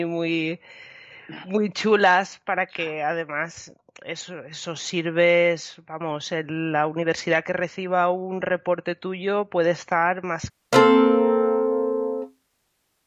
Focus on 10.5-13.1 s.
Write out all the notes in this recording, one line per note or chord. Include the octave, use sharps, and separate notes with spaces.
A#3 C4 A4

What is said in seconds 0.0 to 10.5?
muy, muy chulas para que además eso, eso sirve, vamos, en la universidad que reciba un reporte tuyo puede estar más